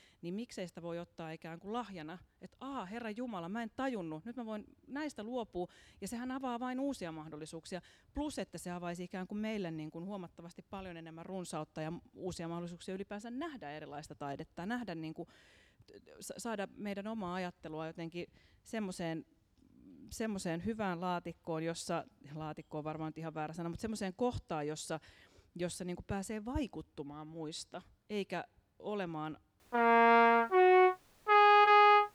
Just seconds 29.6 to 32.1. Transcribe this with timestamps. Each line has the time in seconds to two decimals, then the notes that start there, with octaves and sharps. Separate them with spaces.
29.74 A#3
30.51 F#4
31.28 G#4
31.66 G#4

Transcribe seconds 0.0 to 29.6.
niin miksei sitä voi ottaa ikään kuin lahjana, että aa, Herra Jumala, mä en tajunnut, nyt mä voin näistä luopua, ja sehän avaa vain uusia mahdollisuuksia, plus että se avaisi ikään kuin meille niin kuin huomattavasti paljon enemmän runsautta ja uusia mahdollisuuksia ylipäänsä nähdä erilaista taidetta, nähdä niin kuin, saada meidän omaa ajattelua jotenkin semmoiseen semmoiseen hyvään laatikkoon, jossa, laatikko on varmaan ihan väärä sana, mutta semmoiseen kohtaan, jossa, jossa niin kuin pääsee vaikuttumaan muista, eikä olemaan,